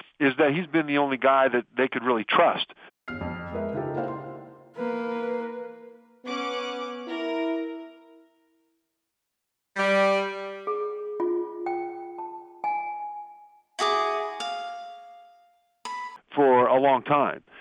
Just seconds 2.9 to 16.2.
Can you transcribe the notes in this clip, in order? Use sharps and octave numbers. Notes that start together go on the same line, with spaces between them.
G1 E2 F6 C7
F2
G#3 A#4 B4 E5
C#3 D#4 F4 G4 A4
A#3 E4 C5 F5 G5
C6
A#3 B4
B3 C#4 F#5 D6
E4 A#4
G3
G#4
F4
G5
A5
G#5
E4 F#4 G#4 D6
F5
B5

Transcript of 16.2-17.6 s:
for a long time.